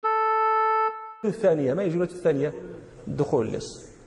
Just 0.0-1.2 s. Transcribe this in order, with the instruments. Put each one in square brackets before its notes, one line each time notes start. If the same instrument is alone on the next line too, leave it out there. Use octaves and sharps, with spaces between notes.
[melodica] A4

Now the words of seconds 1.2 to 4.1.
الثانية. ما هي الجملة الثانية؟ دخول اللص.